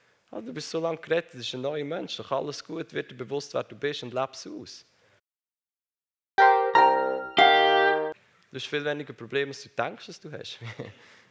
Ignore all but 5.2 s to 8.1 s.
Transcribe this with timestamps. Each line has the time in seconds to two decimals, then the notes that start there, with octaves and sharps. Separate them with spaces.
6.38 G4 A#4 C5
6.75 C2 G5 A#5 F6
7.38 D#3 G4 F5 F#5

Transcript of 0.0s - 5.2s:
ah, du bist so lange gerettet, du bist ein neuer Mensch. Doch alles gut, wird dir bewusst, wer du bist und lebst aus.